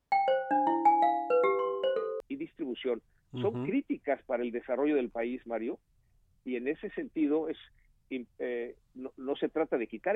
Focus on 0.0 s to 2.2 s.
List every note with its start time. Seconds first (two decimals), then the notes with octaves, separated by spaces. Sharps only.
0.12 G5
0.28 C5
0.51 D4
0.67 E4
0.85 G#5
1.02 F5
1.30 B4
1.44 G4
1.59 C6
1.83 C5
1.96 A4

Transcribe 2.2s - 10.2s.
y distribución. Son críticas para el desarrollo del país, Mario, y en ese sentido es eh, no, se trata de quitar